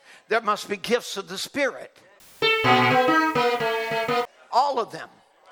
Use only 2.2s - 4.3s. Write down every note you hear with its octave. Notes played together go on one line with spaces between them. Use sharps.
A4
A#2
B3
D#4
A#3
A3
A3
A#3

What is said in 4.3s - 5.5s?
All of them.